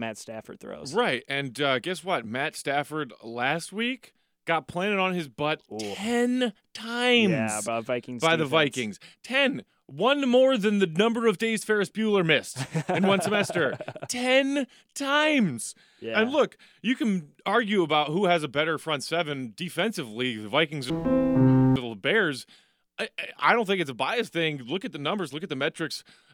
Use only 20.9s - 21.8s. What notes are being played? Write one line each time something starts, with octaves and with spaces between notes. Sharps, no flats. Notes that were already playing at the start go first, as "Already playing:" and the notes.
Already playing: E3
C4
C3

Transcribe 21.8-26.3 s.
or the Bears. I- I don't think it's a biased thing. Look at the numbers, look at the metrics.